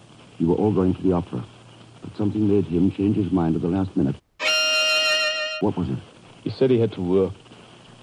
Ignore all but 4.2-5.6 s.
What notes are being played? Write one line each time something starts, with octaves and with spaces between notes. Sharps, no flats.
D#5 F6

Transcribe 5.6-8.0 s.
What was it? He said he had to work.